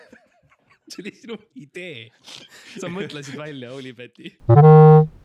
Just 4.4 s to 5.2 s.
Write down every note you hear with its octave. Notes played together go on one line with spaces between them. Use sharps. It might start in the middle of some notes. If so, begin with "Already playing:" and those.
A#2
D3
D#3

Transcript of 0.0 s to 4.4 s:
see oli sinu idee. sa mõtlesid välja Olibeti.